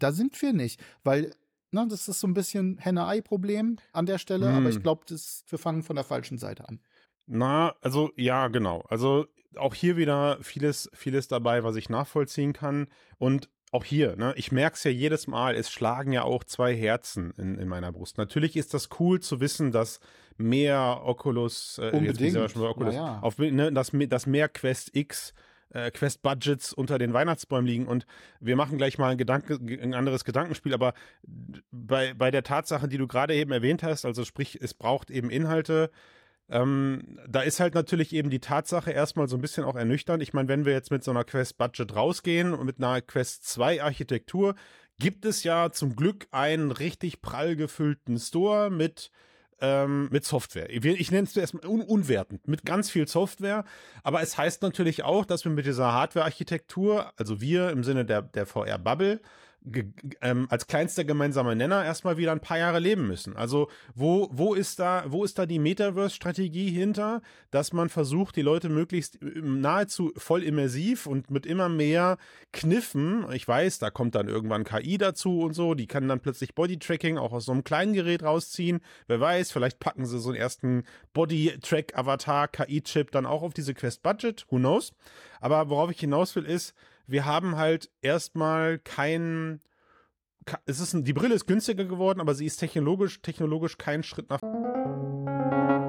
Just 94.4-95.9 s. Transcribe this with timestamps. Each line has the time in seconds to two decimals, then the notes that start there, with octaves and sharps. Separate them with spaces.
94.43 A3
94.54 A#3
94.64 B3
94.75 C4
94.85 C#3 C#4
95.27 C#4
95.39 C4
95.51 C#3 C#4
95.62 D4
95.69 C#3 C#4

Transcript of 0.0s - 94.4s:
Da sind wir nicht, weil na, das ist so ein bisschen Henne-Ei-Problem an der Stelle, mm. aber ich glaube, wir fangen von der falschen Seite an. Na, also ja, genau. Also auch hier wieder vieles, vieles dabei, was ich nachvollziehen kann. Und auch hier, ne, ich merke es ja jedes Mal, es schlagen ja auch zwei Herzen in, in meiner Brust. Natürlich ist das cool zu wissen, dass mehr Oculus, äh, Unbedingt. Jetzt schon Oculus, ja. auf, ne, dass, dass mehr Quest X äh, Quest-Budgets unter den Weihnachtsbäumen liegen. Und wir machen gleich mal ein, Gedanke, ein anderes Gedankenspiel, aber bei, bei der Tatsache, die du gerade eben erwähnt hast, also sprich, es braucht eben Inhalte, ähm, da ist halt natürlich eben die Tatsache erstmal so ein bisschen auch ernüchternd. Ich meine, wenn wir jetzt mit so einer Quest-Budget rausgehen und mit einer Quest 2 Architektur, gibt es ja zum Glück einen richtig prall gefüllten Store mit ähm, mit Software. Ich, ich nenne es erstmal un unwertend, mit ganz viel Software. Aber es heißt natürlich auch, dass wir mit dieser Hardware-Architektur, also wir im Sinne der, der VR-Bubble, ähm, als kleinster gemeinsamer Nenner erstmal wieder ein paar Jahre leben müssen. Also wo wo ist da wo ist da die Metaverse-Strategie hinter, dass man versucht, die Leute möglichst nahezu voll immersiv und mit immer mehr Kniffen. Ich weiß, da kommt dann irgendwann KI dazu und so. Die kann dann plötzlich Body-Tracking auch aus so einem kleinen Gerät rausziehen. Wer weiß, vielleicht packen sie so einen ersten Body-Track-Avatar KI-Chip dann auch auf diese Quest-Budget. Who knows? Aber worauf ich hinaus will ist wir haben halt erstmal keinen es ist die Brille ist günstiger geworden, aber sie ist technologisch, technologisch keinen Schritt nach